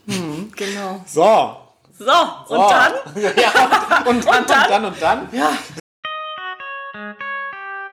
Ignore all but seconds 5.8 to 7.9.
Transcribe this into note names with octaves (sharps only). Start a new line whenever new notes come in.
D#5
F#4
C#5
G#3
C#5
G4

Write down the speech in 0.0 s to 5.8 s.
Mhm, genau. So. So, so. und dann? ja, und, dann, und, dann, und dann, und dann? Ja,